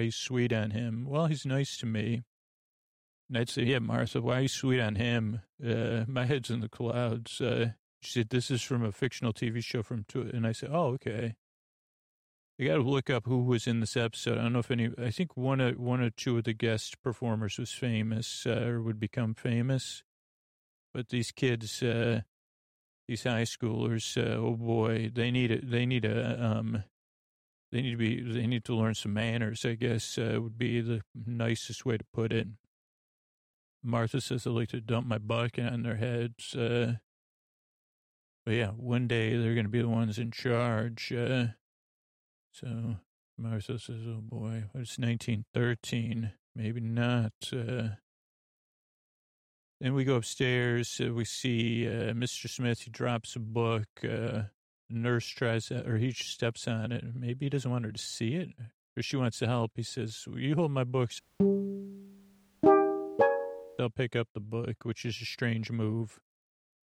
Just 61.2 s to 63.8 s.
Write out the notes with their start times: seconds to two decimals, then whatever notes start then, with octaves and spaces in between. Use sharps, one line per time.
61.40 G3
62.63 D#4 G4
63.19 A#4 C#5 G#5